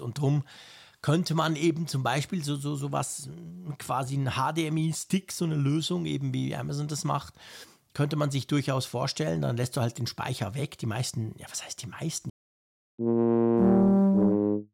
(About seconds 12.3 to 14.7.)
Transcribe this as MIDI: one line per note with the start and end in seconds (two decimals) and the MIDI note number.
13.00 14.02 46
13.58 14.31 55
14.14 14.55 44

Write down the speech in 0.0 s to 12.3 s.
Und drum könnte man eben zum Beispiel so, so, so was, quasi ein HDMI-Stick, so eine Lösung, eben wie Amazon das macht, könnte man sich durchaus vorstellen. Dann lässt du halt den Speicher weg. Die meisten, ja, was heißt die meisten?